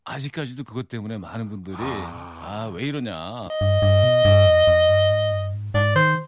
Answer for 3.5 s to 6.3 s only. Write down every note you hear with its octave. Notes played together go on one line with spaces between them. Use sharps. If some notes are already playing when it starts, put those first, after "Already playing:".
Already playing: D#5
G2
G2
B2
G2
F2
F2
G2
G#2
G2
G#2
G#2 D5
D#3 C5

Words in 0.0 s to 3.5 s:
아직까지도 그것 때문에 많은 분 들이 아, 왜 이러냐.